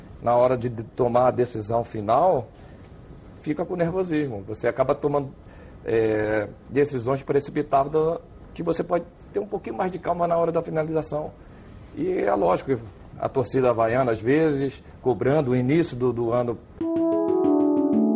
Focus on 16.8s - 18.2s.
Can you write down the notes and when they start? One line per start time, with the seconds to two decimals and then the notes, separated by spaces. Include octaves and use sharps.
16.81 E4
16.96 E4
17.12 G#4
17.28 F#4
17.44 D4
17.60 D4
17.77 C#4
17.93 A3